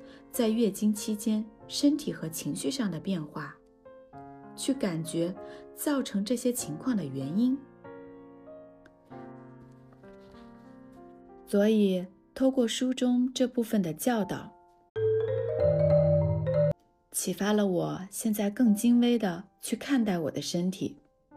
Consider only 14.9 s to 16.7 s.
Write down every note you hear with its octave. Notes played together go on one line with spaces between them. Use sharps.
A2 A4
A#4
A2 C5
C5
D#5
F#2 D#3 D5
D#5
F#2 D#3 D5
A2
C5
D#3 D5